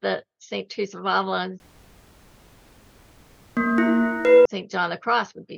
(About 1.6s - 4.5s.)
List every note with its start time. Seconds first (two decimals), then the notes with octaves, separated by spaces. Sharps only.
3.57 A#3
3.78 E4
4.25 B4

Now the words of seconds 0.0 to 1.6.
that Saint Teresa of Avila and